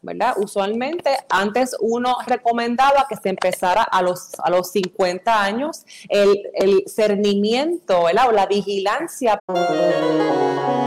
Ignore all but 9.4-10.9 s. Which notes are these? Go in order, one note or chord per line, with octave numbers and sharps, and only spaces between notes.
F#3
F3 F5
D#3 D#5
F3
D#3 C#5
B4
A#4
G#4
C#3 F#4
C#4
B3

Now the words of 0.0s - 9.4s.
¿verdad? Usualmente antes uno recomendaba que se empezara a los, a los 50 años el, el cernimiento, ¿verdad? O la vigilancia